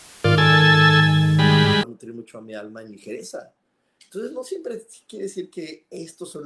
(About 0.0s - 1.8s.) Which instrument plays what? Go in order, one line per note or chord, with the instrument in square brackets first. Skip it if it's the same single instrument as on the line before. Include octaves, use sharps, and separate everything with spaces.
[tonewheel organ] G#2 D#3 [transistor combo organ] F4 D5
[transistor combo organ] A4 G#5 E6
G3 G#3 B5